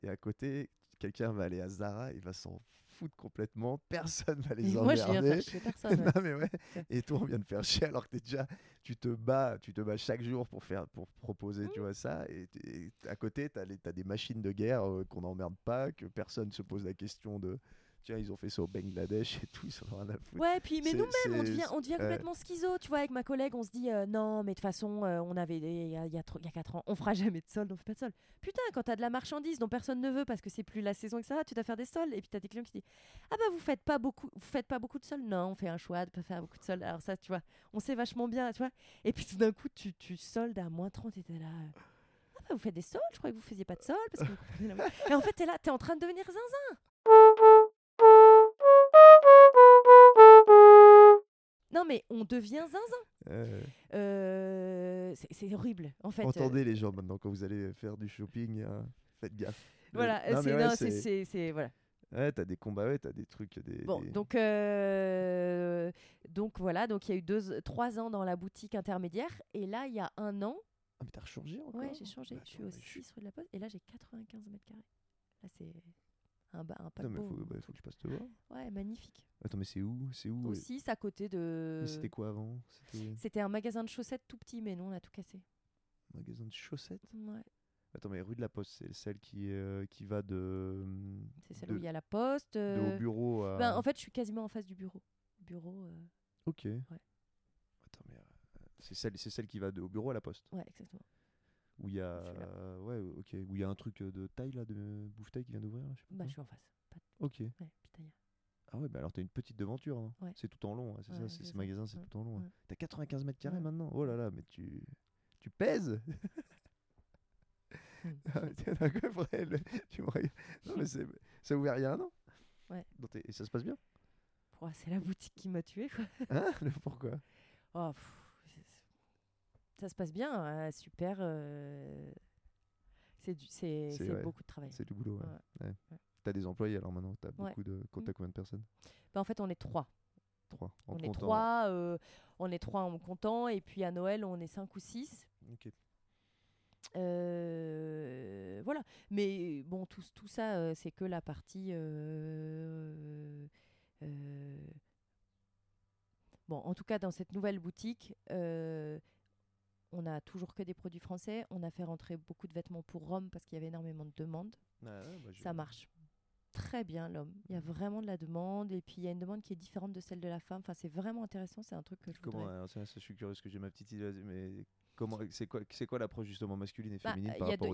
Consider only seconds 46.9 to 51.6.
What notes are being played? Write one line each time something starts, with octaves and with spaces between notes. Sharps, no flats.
A4
A4
A4
C#5
D#5
C#5
B4
B4
A4
G#4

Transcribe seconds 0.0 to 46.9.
et à côté, quelqu'un va aller à Zara, il va s'en complètement, personne va les Et Moi, je viens emmerder. faire chier personne. ouais. non mais ouais. Et toi, on vient de faire chier alors que déjà, tu te bats, tu te bats chaque jour pour faire, pour proposer, tu vois ça. Et, à côté, t'as les, t'as des machines de guerre euh, qu'on n'emmerde pas, que personne se pose la question de, tiens, ils ont fait ça au Bangladesh et tout, ils s'en ont rien à foutre. Ouais, puis mais nous-mêmes, on devient, on devient ouais. complètement schizo. Tu vois, avec ma collègue, on se dit euh, non, mais de toute façon, euh, on avait il y a, y a trop- il y a 4 ans, on fera jamais de solde, on fait pas de solde. Putain, quand t'as de la marchandise dont personne ne veut parce que c'est plus la saison, etc., tu dois faire des soldes. Et puis t'as des clients qui disent ah bah vous faites pas beaucoup, vous faites pas beaucoup de soldes. Non, on fait un choix de pas faire beaucoup de soldes. Alors ça, tu vois, on sait vachement bien, tu vois. Et puis tout d'un coup, tu, tu soldes à moins 30 et t'es là. euh, vous faites des soldes, je croyais que vous faisiez pas de soldes parce que vous la- Et en fait, t'es là, t'es en train de devenir zinzin.